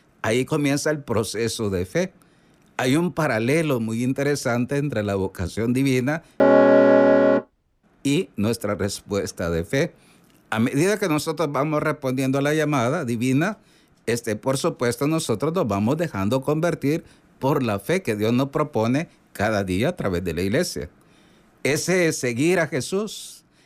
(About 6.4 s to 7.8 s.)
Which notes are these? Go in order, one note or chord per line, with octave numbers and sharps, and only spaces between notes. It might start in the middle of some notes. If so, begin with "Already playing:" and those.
Already playing: B2 G#3 C#4